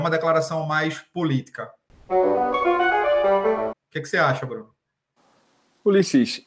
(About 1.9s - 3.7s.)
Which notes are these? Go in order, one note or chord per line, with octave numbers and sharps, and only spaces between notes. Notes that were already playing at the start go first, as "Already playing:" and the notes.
F#3
G2
B3
C#6
F4
F#5
G#4
D5
G3
A3
A2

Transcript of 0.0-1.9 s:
uma declaração mais política